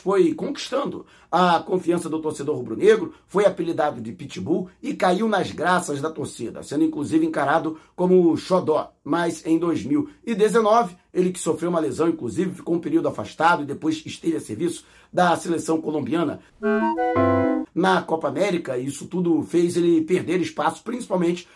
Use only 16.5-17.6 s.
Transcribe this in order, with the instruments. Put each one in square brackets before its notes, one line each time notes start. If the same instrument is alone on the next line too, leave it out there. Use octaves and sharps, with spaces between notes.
[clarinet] A3 [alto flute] G#4 [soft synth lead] F6
[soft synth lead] E4 [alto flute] A#5
[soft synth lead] E4 [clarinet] B4 [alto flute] F#5
[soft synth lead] G2 [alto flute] C4 [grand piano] E4 F4 C6
[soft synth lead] D#4